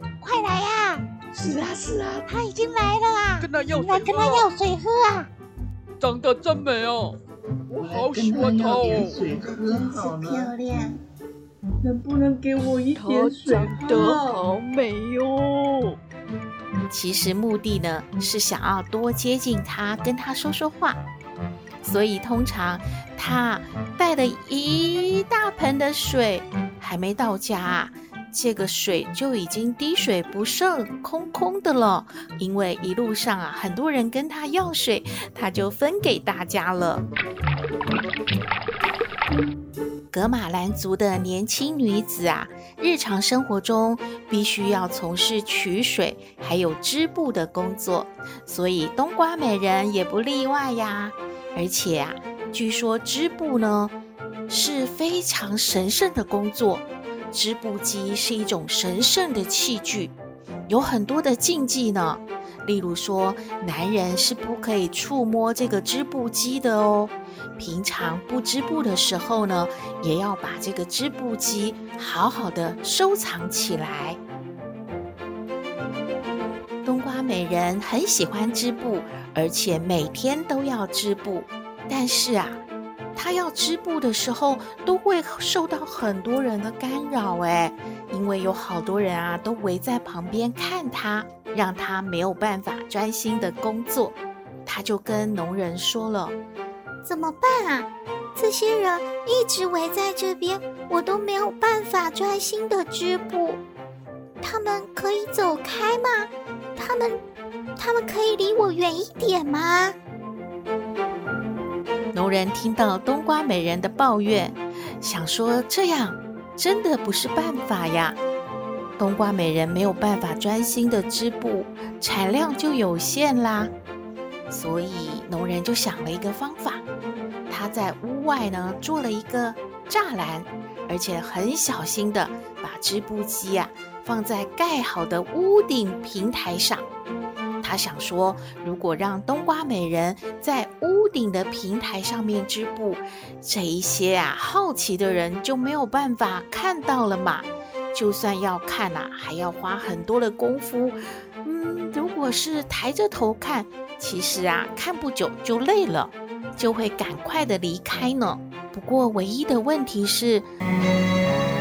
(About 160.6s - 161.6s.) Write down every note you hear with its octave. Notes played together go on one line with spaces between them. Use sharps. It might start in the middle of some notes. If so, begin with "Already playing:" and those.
Already playing: A1 G#2 F#3
C#5
C#2 C#3 E3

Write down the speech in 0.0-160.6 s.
快来呀！是啊，是啊，她已经来了啊！跟她要水喝，来跟她要水喝啊！长得真美哦。我好喜欢她哦，水真漂亮，能不能给我一点水长得好美哟。其实目的呢是想要多接近他，跟他说说话。所以通常他带了一大盆的水，还没到家，这个水就已经滴水不剩，空空的了。因为一路上啊，很多人跟他要水，他就分给大家了。格玛兰族的年轻女子啊，日常生活中必须要从事取水还有织布的工作，所以冬瓜美人也不例外呀。而且啊，据说织布呢是非常神圣的工作，织布机是一种神圣的器具，有很多的禁忌呢。例如说，男人是不可以触摸这个织布机的哦。平常不织布的时候呢，也要把这个织布机好好的收藏起来。冬瓜美人很喜欢织布，而且每天都要织布。但是啊，她要织布的时候，都会受到很多人的干扰诶，因为有好多人啊都围在旁边看她，让她没有办法专心的工作。她就跟农人说了。怎么办啊？这些人一直围在这边，我都没有办法专心的织布。他们可以走开吗？他们，他们可以离我远一点吗？农人听到冬瓜美人的抱怨，想说这样真的不是办法呀。冬瓜美人没有办法专心的织布，产量就有限啦。所以农人就想了一个方法，他在屋外呢做了一个栅栏，而且很小心的把织布机啊放在盖好的屋顶平台上。他想说，如果让冬瓜美人在屋顶的平台上面织布，这一些啊好奇的人就没有办法看到了嘛。就算要看啊，还要花很多的功夫。嗯，如果是抬着头看，其实啊看不久就累了，就会赶快的离开呢。不过唯一的问题是，